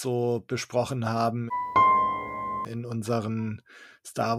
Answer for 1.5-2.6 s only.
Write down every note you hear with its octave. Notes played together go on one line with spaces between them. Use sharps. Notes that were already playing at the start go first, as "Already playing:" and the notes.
Already playing: B5
C6